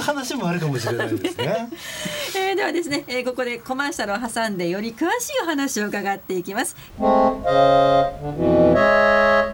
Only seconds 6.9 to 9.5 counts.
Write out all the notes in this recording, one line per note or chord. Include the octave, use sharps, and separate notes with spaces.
G#3 A3 C4
C#3 C5 D#5 F5
D3
F2 B2 E3
G#3 C#5 D#5 E5